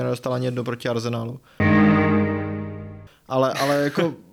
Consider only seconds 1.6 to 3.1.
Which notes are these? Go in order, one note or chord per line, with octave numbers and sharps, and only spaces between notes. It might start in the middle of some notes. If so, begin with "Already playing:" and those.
Already playing: G2 D#3 G#3